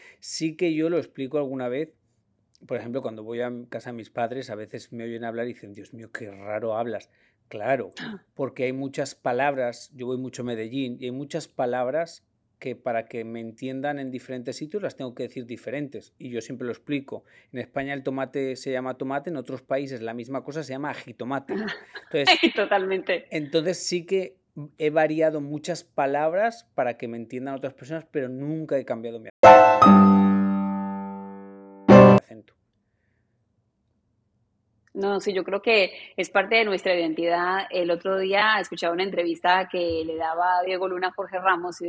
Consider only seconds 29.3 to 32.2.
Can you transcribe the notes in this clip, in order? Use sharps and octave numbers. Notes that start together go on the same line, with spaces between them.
C5 E5 F#5 A5
G2 D#6
G2 B2 G3 C5 D5